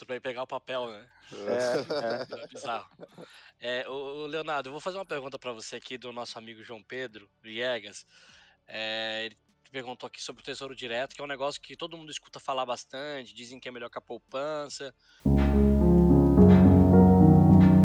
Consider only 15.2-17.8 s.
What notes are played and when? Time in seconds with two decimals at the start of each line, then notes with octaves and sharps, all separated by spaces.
15.25 C#2
15.54 G#3
15.81 F3
16.10 C#3
16.37 F#2 G#4
16.65 F#2
16.93 F#3 A#4
17.21 D#3
17.49 F#2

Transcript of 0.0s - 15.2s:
para ir pegar o papel, né? É, é. é bizarro. É, o Leonardo, eu vou fazer uma pergunta para você aqui do nosso amigo João Pedro Viegas. É, ele perguntou aqui sobre o Tesouro Direto, que é um negócio que todo mundo escuta falar bastante, dizem que é melhor que a poupança.